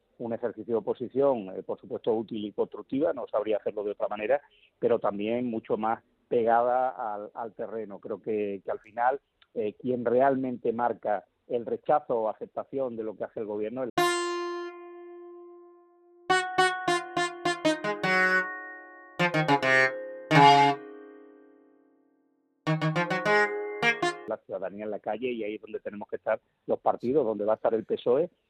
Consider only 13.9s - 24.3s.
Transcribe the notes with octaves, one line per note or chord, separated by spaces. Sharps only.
F4
F#4
F#4
F4
F4
F4
D#4
G#3
F#3
F3
D#3
C#3
C3
D#3
C#3
D#3
D#3
F3
F#3
G#3
A#3
F4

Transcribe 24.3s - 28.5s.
la ciudadanía en la calle y ahí es donde tenemos que estar los partidos, donde va a estar el PSOE